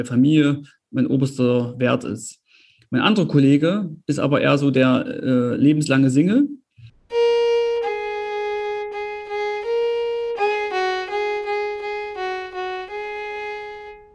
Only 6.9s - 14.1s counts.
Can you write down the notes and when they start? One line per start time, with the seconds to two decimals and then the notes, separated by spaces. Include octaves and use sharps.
7.12 A#4
7.84 G#4
8.93 G#4
9.28 G#4
9.65 A#4
10.37 G#4
10.73 F#4
11.10 G#4
11.46 G#4
11.82 G#4
12.18 F#4
12.54 F#4
12.91 G#4